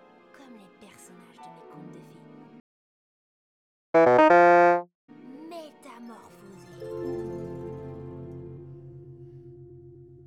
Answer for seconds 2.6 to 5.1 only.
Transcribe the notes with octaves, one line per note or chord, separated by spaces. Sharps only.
E3
B2
D#4
F3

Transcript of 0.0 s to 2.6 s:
comme les personnages de mes contes de fées.